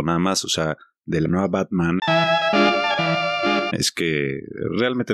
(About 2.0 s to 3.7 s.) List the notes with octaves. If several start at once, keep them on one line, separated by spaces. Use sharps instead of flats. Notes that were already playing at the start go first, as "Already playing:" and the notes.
A5
E3 E5 G#5
E5
G#3 D4 F4 D5 F5
A5
G#5
E3 D5 F5
G#3 D4 F4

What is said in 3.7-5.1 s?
es que realmente